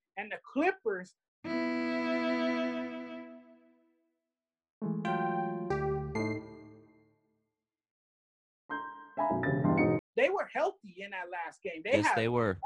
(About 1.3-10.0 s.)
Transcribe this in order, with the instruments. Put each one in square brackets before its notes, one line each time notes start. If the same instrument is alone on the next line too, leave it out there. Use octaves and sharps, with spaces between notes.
[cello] B3 E4
[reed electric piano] E3 G#3 A3
[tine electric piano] F#3 F4 [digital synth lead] G5
[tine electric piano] D2 [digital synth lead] G4
[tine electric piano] A2 [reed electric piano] D#4 A4 [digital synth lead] C7
[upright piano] A#5 C6 G6
E5 F5 G#5 A#5 B5
B1 F#2
E1 C#3 G4 A6
E2 G2 D#5 G5 C6
E1 G#2 G#3 D#4 F#4 C#7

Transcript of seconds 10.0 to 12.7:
they were healthy in that last game. They yes, had they were.